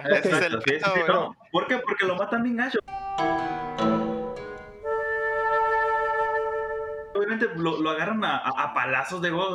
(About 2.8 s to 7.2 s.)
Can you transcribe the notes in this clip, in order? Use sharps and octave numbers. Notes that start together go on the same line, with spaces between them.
G4
E4 A#4 F#5 G#6
D#3 F#3 B3
A2 G3 B4 E6
G#3
A4 D5